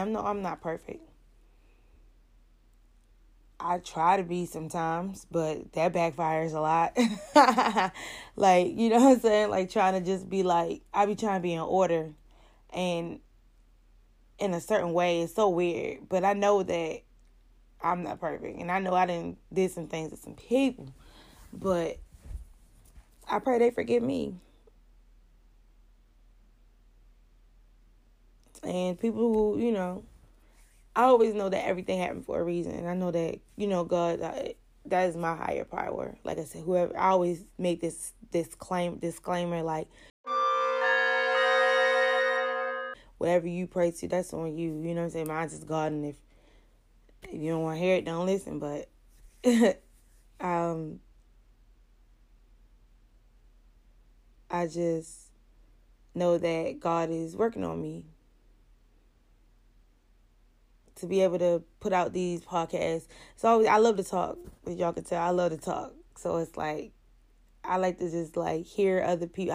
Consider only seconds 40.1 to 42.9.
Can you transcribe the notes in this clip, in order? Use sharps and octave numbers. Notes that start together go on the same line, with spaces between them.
B3 A#4 C5 D6
F#5 A#5 G#6 A6
D#6 G6 A#6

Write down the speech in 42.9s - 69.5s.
whatever you pray to, that's on you. You know what I'm saying? Mine's just God. And if if you don't want to hear it, don't listen. But um, I just know that God is working on me to be able to put out these podcasts. So I love to talk, as y'all can tell. I love to talk. So it's like I like to just like hear other people.